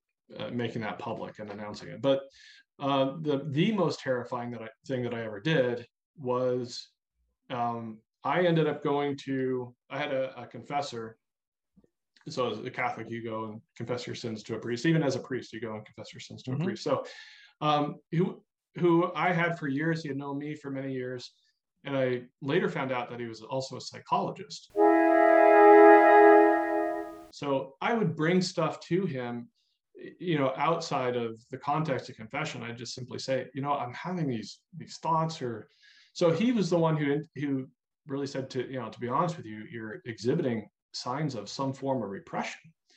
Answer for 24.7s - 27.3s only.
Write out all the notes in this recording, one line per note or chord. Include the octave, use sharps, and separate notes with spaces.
E4 G#4 D#5 F5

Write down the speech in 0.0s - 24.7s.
uh, making that public and announcing it. But uh, the the most terrifying that I, thing that I ever did was um, I ended up going to. I had a, a confessor. So as a Catholic, you go and confess your sins to a priest. Even as a priest, you go and confess your sins to mm-hmm. a priest. So um, who who I had for years, he had known me for many years and I later found out that he was also a psychologist.